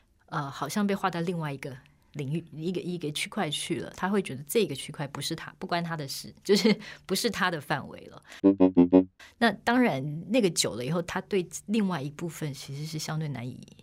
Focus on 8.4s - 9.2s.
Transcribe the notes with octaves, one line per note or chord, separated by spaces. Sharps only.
G2
F#2
F2
F#2